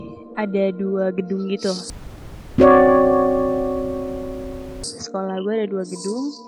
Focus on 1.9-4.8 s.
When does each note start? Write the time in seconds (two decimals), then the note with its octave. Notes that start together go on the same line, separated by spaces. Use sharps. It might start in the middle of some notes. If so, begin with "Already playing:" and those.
2.58 C4 F#4 C#5 D5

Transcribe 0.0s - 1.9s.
ada dua gedung gitu.